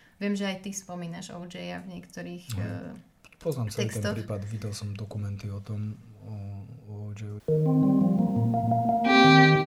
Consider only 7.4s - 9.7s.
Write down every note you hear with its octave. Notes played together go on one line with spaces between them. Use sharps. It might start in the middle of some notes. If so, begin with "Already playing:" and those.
D#3
C4
G3
F3
A#3
A#2
A#3
A#3
A#3
C4 G4
D#3